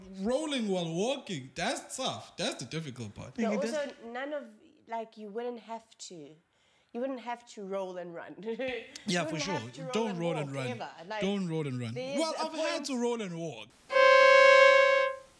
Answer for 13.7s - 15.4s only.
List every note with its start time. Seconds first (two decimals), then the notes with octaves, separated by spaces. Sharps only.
13.93 C5 C#5